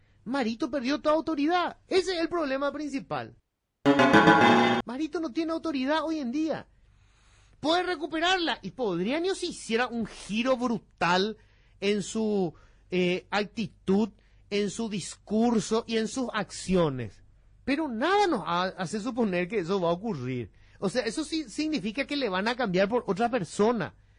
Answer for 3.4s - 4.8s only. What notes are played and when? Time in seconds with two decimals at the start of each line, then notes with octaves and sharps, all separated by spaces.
3.86 C#3
3.99 B2
4.13 G#2
4.27 G#2
4.41 A#2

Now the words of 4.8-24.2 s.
Marito no tiene autoridad hoy en día. Puede recuperarla y podría ni si hiciera un giro brutal en su eh, actitud, en su discurso y en sus acciones. Pero nada nos hace suponer que eso va a ocurrir. O sea, eso sí significa que le van a cambiar por otra persona.